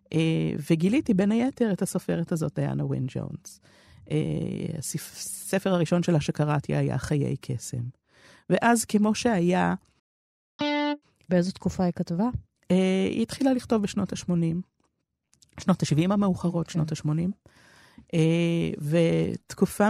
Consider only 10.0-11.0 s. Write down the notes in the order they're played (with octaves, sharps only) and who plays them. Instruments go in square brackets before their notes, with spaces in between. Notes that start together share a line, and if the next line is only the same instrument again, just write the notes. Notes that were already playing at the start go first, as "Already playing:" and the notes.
[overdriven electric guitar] D4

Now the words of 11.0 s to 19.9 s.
באיזו תקופה היא כתבה? אה, היא התחילה לכתוב בשנות ה-80, שנות ה-70 המאוחרות, שנות ה-80, אה, ותקופה